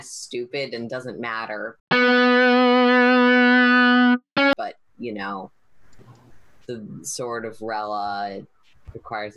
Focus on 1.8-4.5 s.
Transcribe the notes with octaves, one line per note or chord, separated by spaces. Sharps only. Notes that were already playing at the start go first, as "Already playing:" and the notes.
B3
C#4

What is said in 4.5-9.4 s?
But you know, the sword of Rella it requires